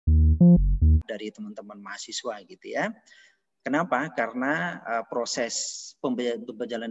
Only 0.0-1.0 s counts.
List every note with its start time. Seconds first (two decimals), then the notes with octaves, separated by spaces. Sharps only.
0.07 D#2
0.41 F3
0.56 F#1
0.82 D#2